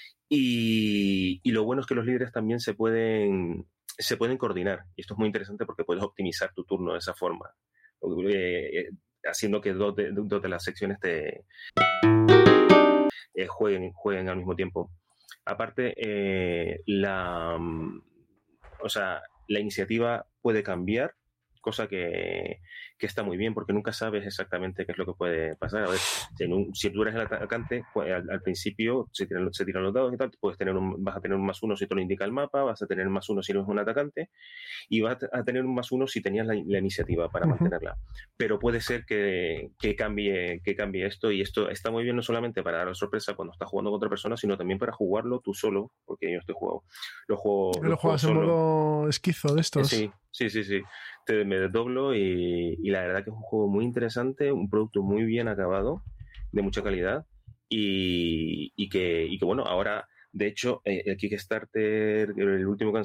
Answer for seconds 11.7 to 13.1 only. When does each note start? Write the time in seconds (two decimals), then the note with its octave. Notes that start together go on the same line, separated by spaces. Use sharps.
11.77 E5 F#5
12.03 A2
12.28 F#4 G4 A#4
12.46 C4 D#4 G#4 A#4
12.69 D4 D#4 G4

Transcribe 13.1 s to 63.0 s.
eh, jueguen, jueguen al mismo tiempo. Aparte, eh, la, o sea, la iniciativa puede cambiar cosa que, está muy bien porque nunca sabes exactamente qué es lo que puede pasar. A ver, si, tú eres el atacante, pues, al, principio se tiran, se tiran los dados y tal, puedes tener un, vas a tener un más uno si te lo indica el mapa, vas a tener más uno si eres un atacante y vas a tener un más uno si tenías la, iniciativa para mantenerla. Pero puede ser que, cambie, que cambie esto y esto está muy bien no solamente para dar la sorpresa cuando estás jugando con otra persona, sino también para jugarlo tú solo, porque yo estoy jugando. Lo juego. Lo, juegas en modo esquizo de estos. Sí, sí, sí, sí. Te, me desdoblo y, la verdad que es un juego muy interesante, un producto muy bien acabado, de mucha calidad y, que, y que, bueno, ahora, de hecho, eh, el Kickstarter, el último que han